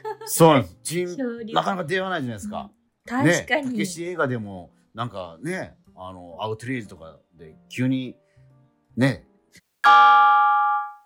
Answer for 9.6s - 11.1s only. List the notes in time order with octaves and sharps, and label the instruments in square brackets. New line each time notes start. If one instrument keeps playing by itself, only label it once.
[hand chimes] G#5 D6 F6 G#6